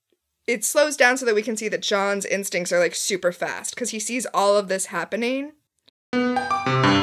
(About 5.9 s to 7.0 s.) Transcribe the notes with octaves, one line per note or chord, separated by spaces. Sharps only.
B3
G5
D6
C3
G2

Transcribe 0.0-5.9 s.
it slows down so that we can see that John's instincts are like super fast because he sees all of this happening